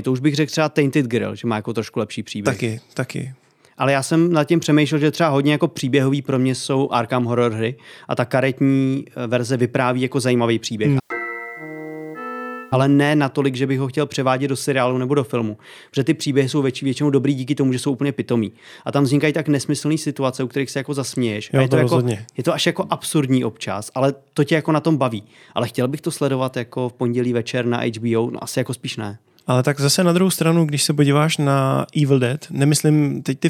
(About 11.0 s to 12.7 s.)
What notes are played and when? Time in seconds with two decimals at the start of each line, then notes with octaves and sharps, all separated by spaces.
11.10 F4 A#4 E6 G6 B6 C7
11.58 D#3
12.16 B3 A4